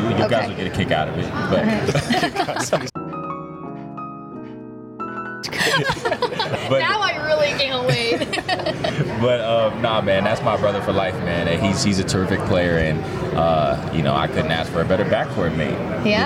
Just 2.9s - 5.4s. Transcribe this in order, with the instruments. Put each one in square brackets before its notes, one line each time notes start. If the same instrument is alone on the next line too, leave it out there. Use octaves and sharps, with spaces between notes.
[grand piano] E2 D#3 F#3 C#4 E4 E6
D#6
D#6
C#6
C#3 E3 G#3
D#6
B2 A3 D#4
B2 G#3 B3 E4 E6
F#6
E6
F#6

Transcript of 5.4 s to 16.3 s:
but now I really can't wait. But um, nah, man, that's my brother for life, man. And he's he's a terrific player, and uh, you know I couldn't ask for a better backcourt mate. Yeah.